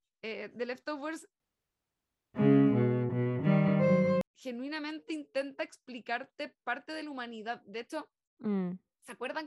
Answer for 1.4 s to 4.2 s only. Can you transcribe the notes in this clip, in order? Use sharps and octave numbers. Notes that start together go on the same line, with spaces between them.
C#3 G#3
B2
B2
D#3 G3
F#3 C5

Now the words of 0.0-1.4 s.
eh, The Leftovers